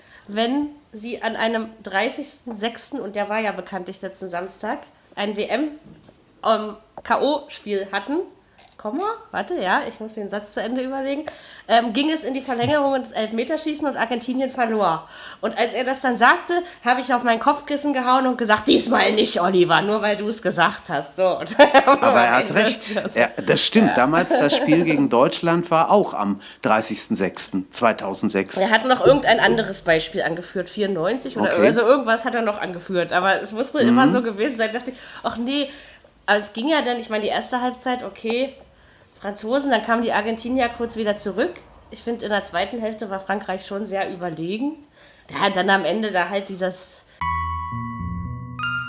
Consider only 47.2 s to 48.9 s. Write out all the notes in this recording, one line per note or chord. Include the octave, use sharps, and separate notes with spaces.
E2 B5 C#6
A#2
D1 F2
B2
D#6 F6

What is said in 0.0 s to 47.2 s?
wenn sie an einem 30.06., und der war ja bekanntlich letzten Samstag, ein WM-K.O.-Spiel ähm, hatten, Komma, warte, ja, ich muss den Satz zu Ende überlegen, ähm, ging es in die Verlängerung ins Elfmeterschießen und Argentinien verlor. Und als er das dann sagte, habe ich auf mein Kopfkissen gehauen und gesagt, diesmal nicht, Oliver, nur weil du es gesagt hast. So. Aber er hat recht. Er, das stimmt. Ja. Damals das Spiel gegen Deutschland war auch am 30.06.2006. Er hat noch irgendein anderes Beispiel angeführt, 94 oder okay. also irgendwas hat er noch angeführt. Aber es muss wohl mhm. immer so gewesen sein. Da dachte ich, ach nee, aber es ging ja dann, ich meine, die erste Halbzeit, okay, Franzosen, dann kamen die Argentinier kurz wieder zurück. Ich finde, in der zweiten Hälfte war Frankreich schon sehr überlegen. Ja, dann am Ende da halt dieses